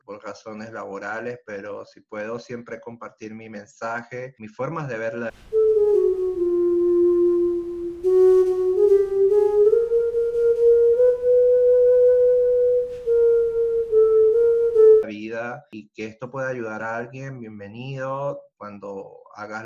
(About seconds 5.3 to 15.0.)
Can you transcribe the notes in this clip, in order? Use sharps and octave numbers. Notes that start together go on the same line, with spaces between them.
A4
A4
G#4
F#4
F#4
F4
F#4
F#4
G#4
G4
G#4
A4
A#4
A#4
A#4
A#4
A#4
B4
B4
A#4
A4
A#4
A4